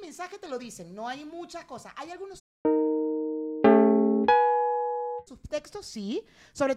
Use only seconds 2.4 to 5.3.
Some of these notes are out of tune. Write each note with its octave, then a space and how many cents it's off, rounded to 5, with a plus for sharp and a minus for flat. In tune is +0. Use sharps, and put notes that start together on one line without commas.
D#4 +0 A#4 -15
A3 +0 C#4 +0 G4 +40
B4 -25 G#5 +20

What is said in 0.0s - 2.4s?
mensaje te lo dicen, no hay muchas cosas. Hay algunos